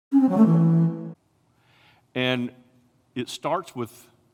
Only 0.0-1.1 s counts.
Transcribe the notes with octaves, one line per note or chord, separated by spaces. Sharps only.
C#4
C4
F#3
A3
E3